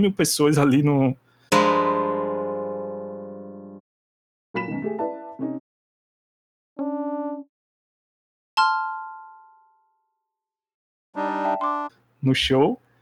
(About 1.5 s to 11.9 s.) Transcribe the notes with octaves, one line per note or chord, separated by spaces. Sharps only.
G2 F3 G#3 A#4 B4 A#5
A#2 F#3 B5 B6 E7
F#2 B2 D#3
A3 G4 G#4
E4 B4 D5 E5 A5
C3 C#4 D#4
C#4 D4
A5 C6 F6
G3 D4 D#4
D5
E5 G5 A5
D4 C6 D6